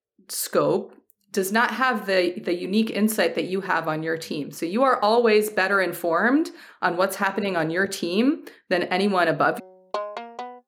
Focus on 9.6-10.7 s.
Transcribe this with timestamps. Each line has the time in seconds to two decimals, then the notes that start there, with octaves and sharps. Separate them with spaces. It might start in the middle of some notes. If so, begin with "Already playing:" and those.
Already playing: F#3
9.94 G#3
10.17 A#3
10.39 B3